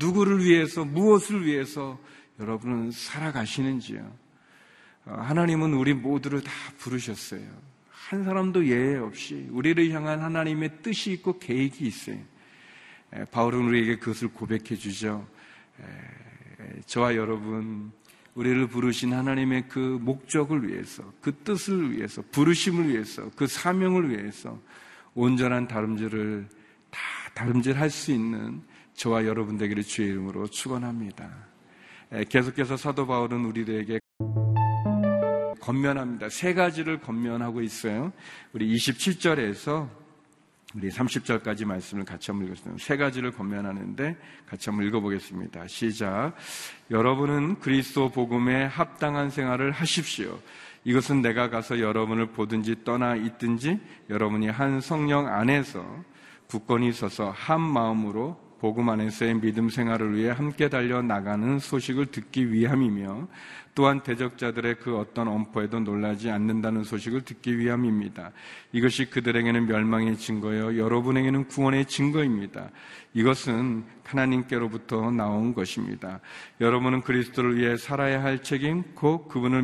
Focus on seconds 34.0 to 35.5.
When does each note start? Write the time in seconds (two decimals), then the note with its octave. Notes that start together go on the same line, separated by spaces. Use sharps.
34.20 A2
34.36 A2
34.56 A5
34.85 G#3
35.03 D5
35.22 A4